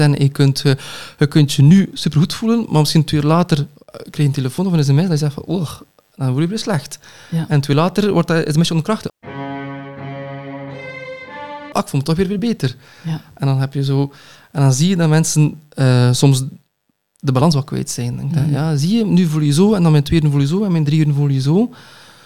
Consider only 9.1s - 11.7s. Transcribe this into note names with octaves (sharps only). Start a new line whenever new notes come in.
C#3
C#3
C5
D4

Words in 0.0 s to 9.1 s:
En je kunt, eh, je kunt je nu supergoed voelen, maar misschien twee uur later eh, krijg je een telefoon of een sms dat je zegt van, oh, dan voel je weer slecht. ja, En twee later wordt dat sms ontkrachtig.